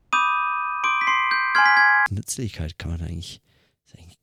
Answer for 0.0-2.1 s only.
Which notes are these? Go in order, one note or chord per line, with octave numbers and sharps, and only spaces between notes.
B5 D6 D#6 G6 D#7
C6 D6 D#6 G6 D7
B6
C6 C7
G6
G#5 C6 F6 G#6
B6
G#6